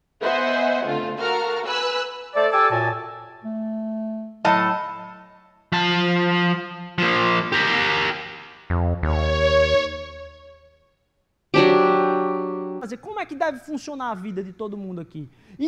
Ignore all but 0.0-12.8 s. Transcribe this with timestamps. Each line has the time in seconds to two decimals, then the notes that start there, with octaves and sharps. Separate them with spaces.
0.23 B3 C5 D#5 E5 F#5 G#5
0.84 D3 A3 C4 F4
1.19 F#4 A4 A#4 F5 A#5 F6
1.66 B4 G#5 E6 F#6
2.36 A3 A4 C5 D5
2.52 G4 A4 G#5 A5 D6 E6
2.71 F#2 A#2 F#4 G#5 A5
3.44 A3
4.45 A2 F#3 D#5 A5
5.72 F3 A5
6.98 F3 A#3
7.52 G4 A#4
8.70 F2
9.03 D#2 C#5
11.54 F#3 D4 G4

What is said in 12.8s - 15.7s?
a dizer como é que deve funcionar a vida de todo mundo aqui. E